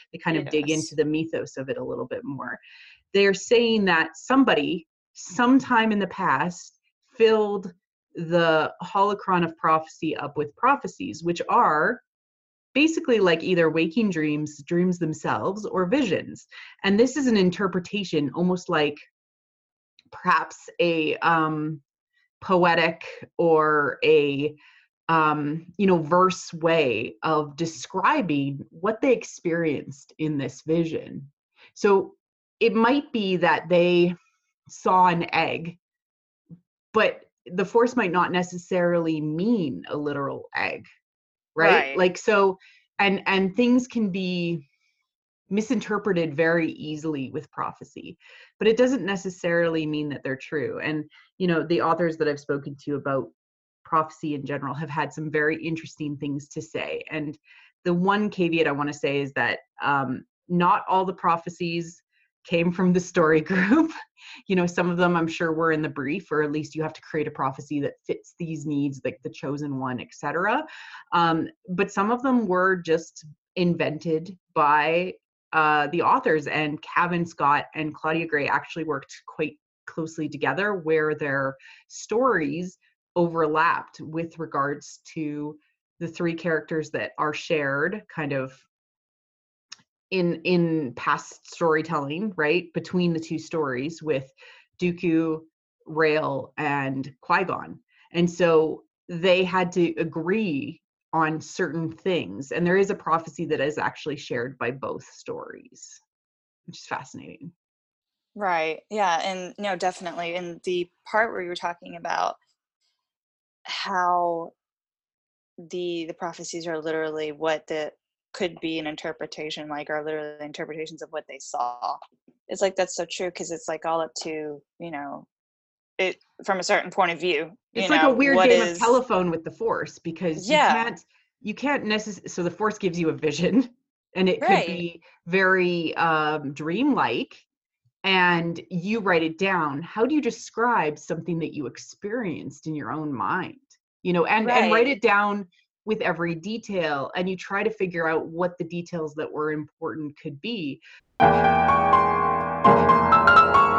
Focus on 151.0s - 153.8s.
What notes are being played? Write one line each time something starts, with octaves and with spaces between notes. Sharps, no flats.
E2 E3 A#3 G5
G5
C#6
C6
F1 E2 E3 A#3 C6
C6
E6
F6
E6
C#6